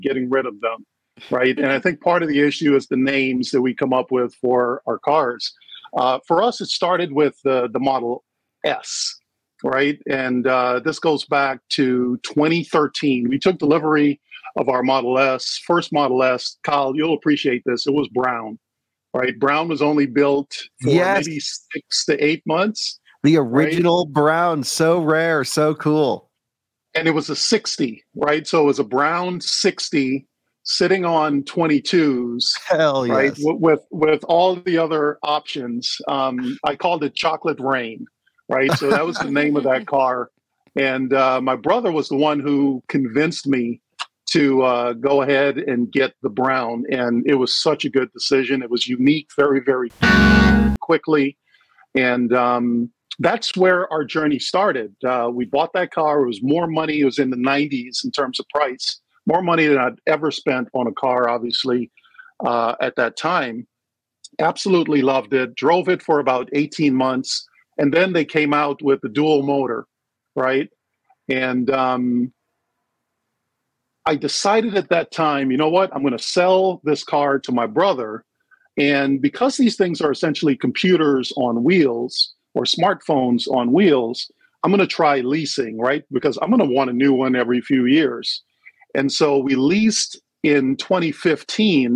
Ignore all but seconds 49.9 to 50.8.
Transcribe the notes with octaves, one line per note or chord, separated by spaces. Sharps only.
C#2 F#2 G#3 A#3 F#6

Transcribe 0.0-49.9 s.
getting rid of them, right? and I think part of the issue is the names that we come up with for our cars. Uh, for us, it started with the, the Model S, right? And uh, this goes back to 2013. We took delivery of our Model S, first Model S, Kyle, you'll appreciate this. It was brown, right? Brown was only built for Yes. maybe six to eight months. The original brown, so rare, so cool. and it was a 60, right? So it was a brown 60 sitting on 22s, Hell right? yes. With, with with all the other options. Um, I called it Chocolate Rain, right? So that was the name of that car. And uh, my brother was the one who convinced me to uh, go ahead and get the brown, and it was such a good decision. It was unique, very very